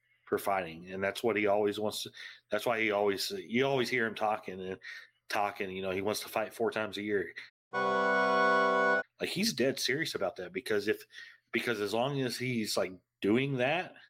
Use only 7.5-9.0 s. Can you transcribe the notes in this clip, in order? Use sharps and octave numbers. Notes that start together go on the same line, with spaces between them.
C3 G3 B4 F#5 C#6